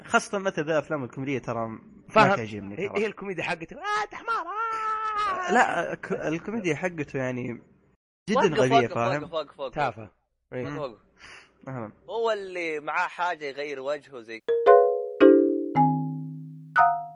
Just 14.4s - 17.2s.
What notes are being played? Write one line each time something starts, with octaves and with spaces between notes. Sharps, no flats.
A#4
G#4 B4 C#5 F5 C6 F#6
D4 E4 G4 A4 C5
D#3 C4 G#5
F5 F#5 A#5 D#6 E6 F#6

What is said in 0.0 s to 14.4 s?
خاصة مثل ذا أفلام الكوميدية ترى ما تعجبني هي الكوميديا حقته. آه حمار آه. لا الكوميديا حقته يعني جدا غبيه فاهم؟ وقف وقف وقف تافه. وقف هو اللي معاه حاجة يغير وجهه زي